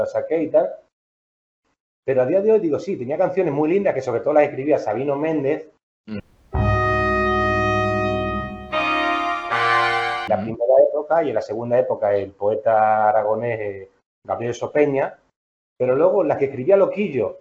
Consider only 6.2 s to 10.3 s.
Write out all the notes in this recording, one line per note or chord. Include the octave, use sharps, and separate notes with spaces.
C2 G#2 F#4 D#5
C#4 D#4 F4 D#5 D6
A#2 F#5 G5 C6